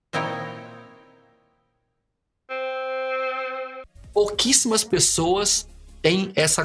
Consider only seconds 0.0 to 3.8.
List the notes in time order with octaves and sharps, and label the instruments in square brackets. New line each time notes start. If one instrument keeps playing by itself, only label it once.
[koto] A#2 C4 D#4 E4 C#5 G5
[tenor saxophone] C4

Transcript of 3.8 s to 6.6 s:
Pouquíssimas pessoas têm essa